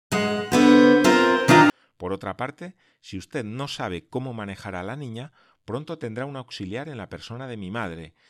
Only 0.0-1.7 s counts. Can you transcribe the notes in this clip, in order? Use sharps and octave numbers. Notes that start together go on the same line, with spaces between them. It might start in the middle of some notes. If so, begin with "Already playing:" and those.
G#3 F#5
D3 B3 C5
C4 F4 A#4 C5
D#3 D4 D#4 F4 A#5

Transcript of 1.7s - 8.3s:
Por otra parte, si usted no sabe cómo manejar a la niña, pronto tendrá un auxiliar en la persona de mi madre,